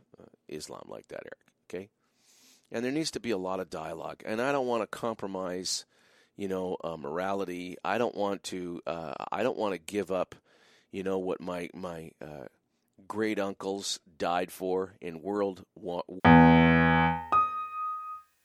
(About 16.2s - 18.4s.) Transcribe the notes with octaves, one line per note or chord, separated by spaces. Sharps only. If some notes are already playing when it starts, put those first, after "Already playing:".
E2
D#6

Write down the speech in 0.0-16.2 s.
uh, Islam like that, Eric. Okay, and there needs to be a lot of dialogue. And I don't want to compromise, you know, uh, morality. I don't want to. Uh, I don't want to give up, you know, what my my uh, great uncles died for in World War